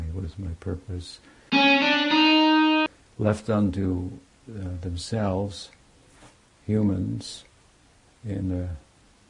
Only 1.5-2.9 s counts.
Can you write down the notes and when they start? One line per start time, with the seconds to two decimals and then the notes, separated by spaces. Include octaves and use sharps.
1.53 C#4
1.82 D4
2.11 D#4